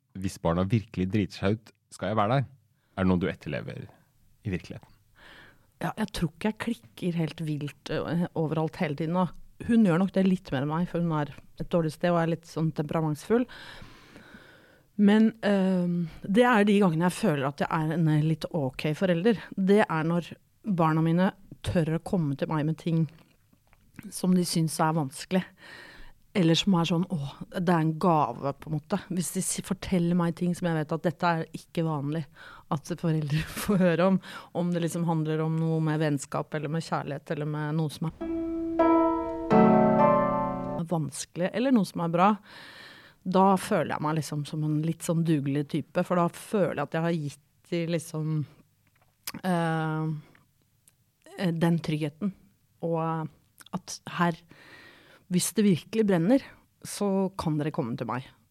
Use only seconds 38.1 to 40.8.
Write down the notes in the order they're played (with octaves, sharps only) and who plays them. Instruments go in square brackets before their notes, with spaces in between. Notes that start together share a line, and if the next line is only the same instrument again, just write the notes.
[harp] E4
[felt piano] E4 [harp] A#4
[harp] C3 D#3 F#3 [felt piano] A3
[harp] D5 A5 C6